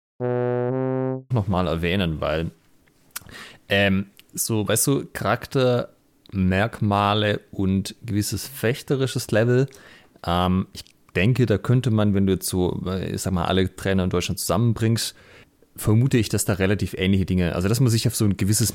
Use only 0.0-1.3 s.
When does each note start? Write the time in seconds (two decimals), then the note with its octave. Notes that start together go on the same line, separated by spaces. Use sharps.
0.21 B2
0.70 C3